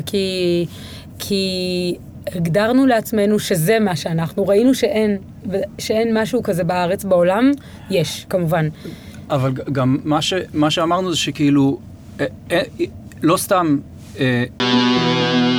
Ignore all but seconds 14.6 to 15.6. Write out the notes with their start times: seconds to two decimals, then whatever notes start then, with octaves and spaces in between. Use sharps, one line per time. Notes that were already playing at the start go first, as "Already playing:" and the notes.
Already playing: B2 G3
14.73 B3
14.97 E3
15.20 B3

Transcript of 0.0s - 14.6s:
כי, כי הגדרנו לעצמנו שזה מה שאנחנו, ראינו שאין, שאין משהו כזה בארץ, בעולם, יש, כמובן. אבל גם מה, ש, מה שאמרנו זה שכאילו, אה, אה, לא סתם אה,